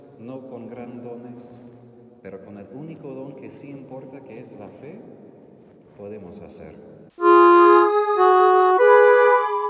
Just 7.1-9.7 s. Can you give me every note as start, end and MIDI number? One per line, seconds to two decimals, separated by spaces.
7.21 7.84 65
7.21 8.70 68
7.21 8.70 87
8.17 8.78 66
8.79 9.66 68
8.79 9.39 71
8.79 9.66 83
8.79 9.66 86